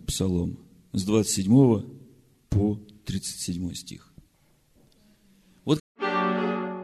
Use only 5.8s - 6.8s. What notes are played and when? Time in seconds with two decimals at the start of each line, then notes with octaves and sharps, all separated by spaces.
6.00 F#3 A#3 D4 G4
6.36 G#4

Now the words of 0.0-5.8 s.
псалом с 27 по 37 стих. Вот